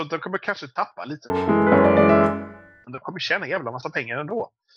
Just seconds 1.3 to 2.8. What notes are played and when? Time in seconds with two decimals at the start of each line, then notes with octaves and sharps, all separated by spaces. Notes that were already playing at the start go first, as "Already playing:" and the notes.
Already playing: F#2 A4
1.47 E3 G#3
1.67 B4
1.72 F#2 C#5
1.84 D5
1.97 E3 G#3 D5
2.09 E5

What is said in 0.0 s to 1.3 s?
de kommer kanske tappa lite,